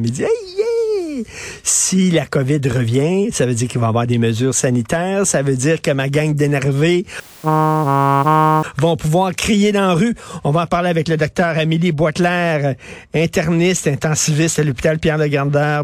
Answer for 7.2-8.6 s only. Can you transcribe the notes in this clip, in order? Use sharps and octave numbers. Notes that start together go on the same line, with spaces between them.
D#3
C#3
D#3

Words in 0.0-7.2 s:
Il dit, hey, yeah! Si la COVID revient, ça veut dire qu'il va y avoir des mesures sanitaires. Ça veut dire que ma gang d'énervés